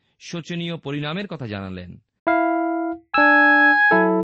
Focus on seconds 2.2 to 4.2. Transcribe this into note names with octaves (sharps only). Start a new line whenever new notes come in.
E4 F5
D4 G#5 E6
F#3 E4 A4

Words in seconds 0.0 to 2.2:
শোচনীয় পরিণামের কথা জানালেন।